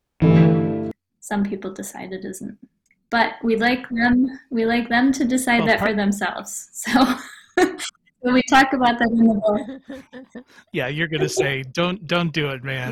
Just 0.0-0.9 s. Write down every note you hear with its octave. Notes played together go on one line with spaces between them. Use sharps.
G2 D3 E3 A3 E4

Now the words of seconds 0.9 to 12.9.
some people decide it isn't. But we like them we like them to decide Well, that for themselves. So we talk about that in the book. Yeah, you're going to say, don't don't do it, man.